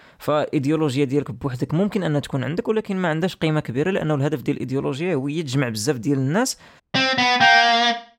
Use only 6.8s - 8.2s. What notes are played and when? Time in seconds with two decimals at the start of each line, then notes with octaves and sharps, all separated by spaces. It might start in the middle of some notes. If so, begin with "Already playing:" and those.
6.95 C4
7.18 B3
7.41 A#3 G5